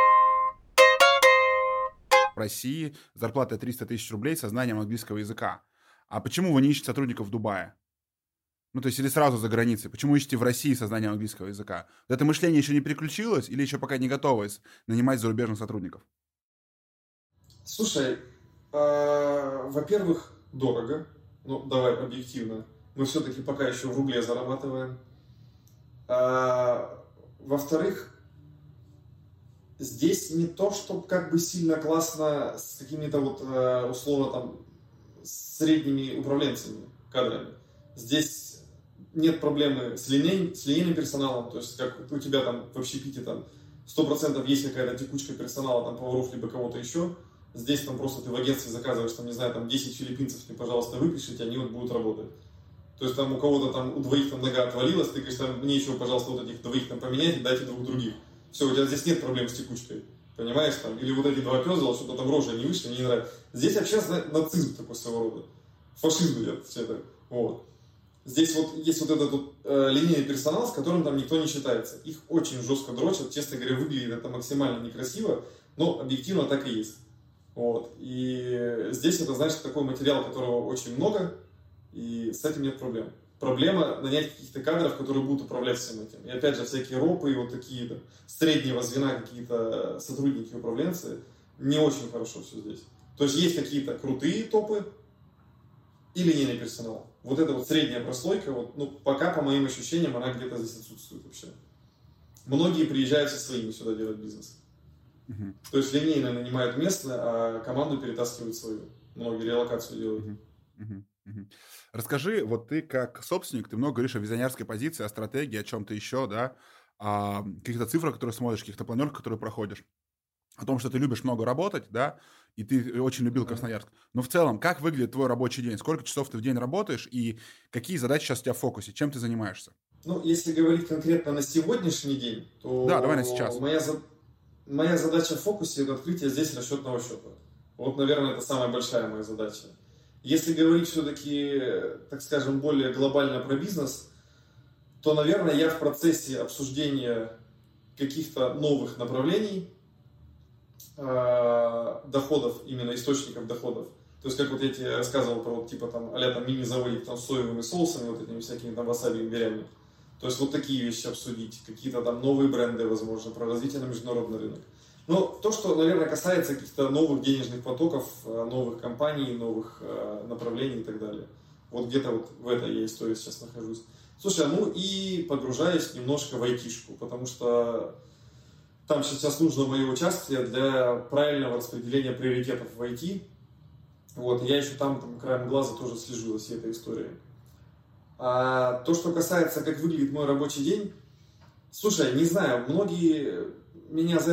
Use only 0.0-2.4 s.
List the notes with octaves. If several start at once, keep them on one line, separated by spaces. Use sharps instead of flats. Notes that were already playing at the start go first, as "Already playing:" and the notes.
Already playing: C5 D#5
C5 D#5
C#5 F5
C5 D#5
G#4 C5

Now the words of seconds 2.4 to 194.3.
России зарплатой 300 тысяч рублей со знанием английского языка. А почему вы не ищете сотрудников в Дубае? Ну, то есть, или сразу за границей. Почему ищете в России со знанием английского языка? Это мышление еще не переключилось или еще пока не готово нанимать зарубежных сотрудников? Слушай, э, во-первых, дорого. Ну, давай объективно. Мы все-таки пока еще в рубле зарабатываем. А, во-вторых, здесь не то, что как бы сильно классно с какими-то вот э, условно там средними управленцами кадрами. Здесь нет проблемы с, линей, с линейным персоналом, то есть как у тебя там в общепите там 100% есть какая-то текучка персонала, там поваров, либо кого-то еще, здесь там просто ты в агентстве заказываешь, там, не знаю, там 10 филиппинцев, ты, пожалуйста, выпишите, они вот будут работать. То есть там у кого-то там, у двоих там нога отвалилась, ты говоришь, там, мне еще, пожалуйста, вот этих двоих там поменять дайте двух других. Все, у тебя здесь нет проблем с текучкой. Понимаешь, там, или вот эти два пезла, что-то там рожа не вышли, мне не нравится. Здесь вообще нацизм такой своего рода. Фашизм идет все это. Вот. Здесь вот есть вот этот вот, э, линейный персонал, с которым там никто не считается. Их очень жестко дрочат, честно говоря, выглядит это максимально некрасиво, но объективно так и есть. Вот. И здесь это, значит, такой материал, которого очень много, и с этим нет проблем. Проблема нанять каких-то кадров, которые будут управлять всем этим. И опять же, всякие ропы и вот такие да, среднего звена какие-то сотрудники, управленцы, не очень хорошо все здесь. То есть есть какие-то крутые топы и линейный персонал. Вот эта вот средняя прослойка, вот, ну, пока, по моим ощущениям, она где-то здесь отсутствует вообще. Многие приезжают со своими сюда делать бизнес. Uh-huh. То есть линейно нанимают местное, а команду перетаскивают свою. Многие релокацию делают. Uh-huh. Uh-huh. Расскажи, вот ты как собственник, ты много говоришь о визионерской позиции, о стратегии, о чем-то еще, да, о каких-то цифрах, которые смотришь, каких-то планерках, которые проходишь, о том, что ты любишь много работать, да, и ты очень любил Красноярск. Но в целом, как выглядит твой рабочий день? Сколько часов ты в день работаешь и какие задачи сейчас у тебя в фокусе? Чем ты занимаешься? Ну, если говорить конкретно на сегодняшний день, то да, давай на сейчас. Моя, за... моя задача в фокусе– это открытие здесь расчетного счета. Вот, наверное, это самая большая моя задача. Если говорить все-таки, так скажем, более глобально про бизнес, то, наверное, я в процессе обсуждения каких-то новых направлений, э, доходов, именно источников доходов. То есть, как вот я тебе рассказывал про вот, типа там, а там мини-заводик там, с соевыми соусами, вот этими всякими там васаби имбирями. То есть, вот такие вещи обсудить, какие-то там новые бренды, возможно, про развитие на международный рынок. Но то, что, наверное, касается каких-то новых денежных потоков, э, новых компаний, новых э, направлений и так далее. Вот где-то вот в этой я истории сейчас нахожусь. Слушай, ну и погружаюсь немножко в айтишку, потому что там сейчас нужно мое участие для правильного распределения приоритетов в IT. Вот, я еще там, там краем глаза тоже слежу за всей этой историей. А то, что касается, как выглядит мой рабочий день, слушай, не знаю, многие меня за